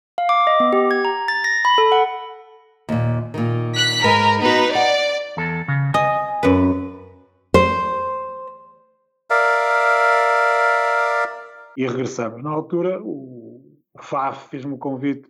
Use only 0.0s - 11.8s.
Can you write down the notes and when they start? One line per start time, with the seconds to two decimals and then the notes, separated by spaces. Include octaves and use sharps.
0.18 F5
0.29 D6
0.47 D#5
0.60 B3
0.73 G4
0.91 G#6
1.05 A#5
1.28 A6
1.44 A#6
1.65 B5
1.78 A4
1.92 F#5
2.89 D#2 A#2
3.34 A#2 D#3
3.75 F#6 B6
4.04 G#2 A#4 B4 G#5
4.42 B3 D#4 F#4 B4
4.75 D5 F#5
5.37 E2 A4
5.68 C#3
5.94 D#5 G#5
6.43 F#2 B4
7.54 C5
9.30 A#4 D5 E5 F5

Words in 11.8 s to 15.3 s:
e regressamos. Na altura, o, o FAF fez-me o convite